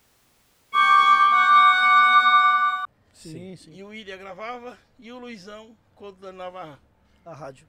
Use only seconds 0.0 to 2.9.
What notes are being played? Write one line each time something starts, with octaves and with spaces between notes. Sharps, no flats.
G5 C#6 D6
F#5 D6